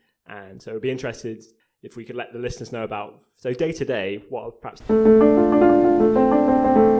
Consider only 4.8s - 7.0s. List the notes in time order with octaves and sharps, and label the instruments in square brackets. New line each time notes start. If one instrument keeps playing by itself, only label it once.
[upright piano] A3
A3
D4
F4
D4
F4
D4
F4
A3
C4
D4
C4
C4
A3